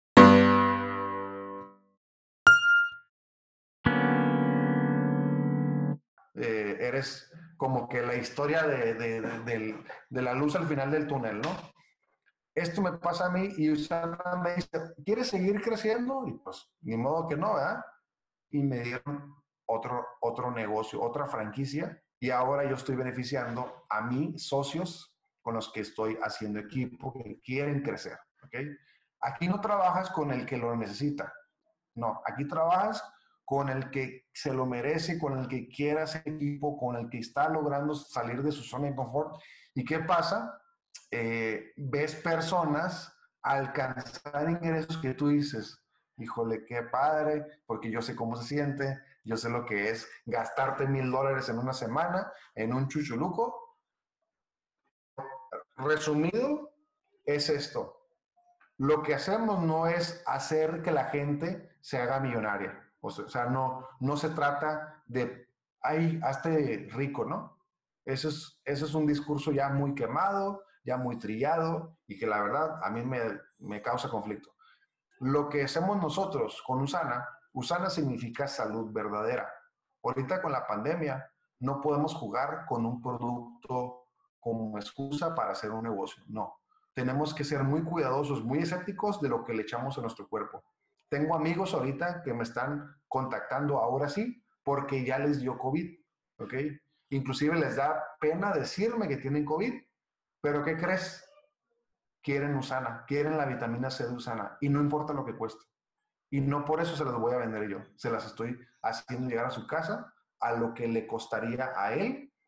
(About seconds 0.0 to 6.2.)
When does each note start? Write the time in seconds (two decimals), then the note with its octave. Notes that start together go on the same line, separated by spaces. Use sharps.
0.17 G2 B3 D4
2.47 F6
3.86 D3 F#3 A#3 B3 C#4